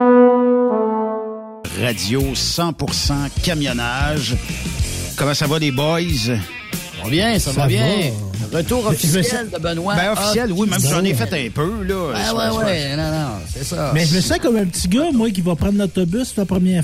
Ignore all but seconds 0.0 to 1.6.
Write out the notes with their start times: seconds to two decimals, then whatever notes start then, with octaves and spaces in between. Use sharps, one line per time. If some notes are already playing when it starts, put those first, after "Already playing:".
Already playing: B3
0.30 B3
0.70 A3